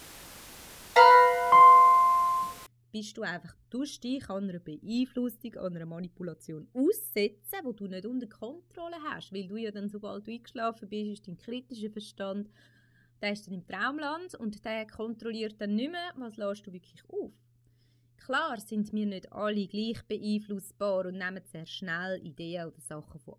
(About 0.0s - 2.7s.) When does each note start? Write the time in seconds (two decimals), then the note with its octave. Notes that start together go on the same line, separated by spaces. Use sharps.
0.96 B4 F5 A#5
1.52 C6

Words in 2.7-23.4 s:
bist du einfach durch dich an einer Beeinflussung, an einer Manipulation aussetzen, wo du nicht unter Kontrolle hast, weil du ja dann, sobald du eingeschlafen bist, ist dein kritischer Verstand, der ist dann im Traumland und der kontrolliert dann nicht mehr, was lässt du wirklich auf. Klar sind wir nicht alle gleich beeinflussbar und nehmen sehr schnell Ideen oder Sachen von